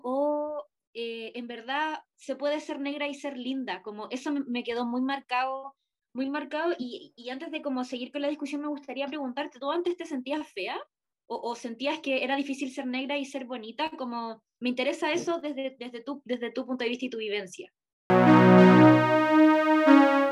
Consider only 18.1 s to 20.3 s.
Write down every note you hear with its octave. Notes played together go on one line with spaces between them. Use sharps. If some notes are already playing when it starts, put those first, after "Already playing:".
Already playing: B2 F#3
D#4
D#4
C#4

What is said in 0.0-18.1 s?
oh, eh, en verdad se puede ser negra y ser linda, como eso me quedó muy marcado muy marcado. Y, y, antes de como seguir con la discusión, me gustaría preguntarte, ¿tú antes te sentías fea? ¿O, sentías que era difícil ser negra y ser bonita? Como, me interesa eso desde, desde, tu, desde tu punto de vista y tu vivencia.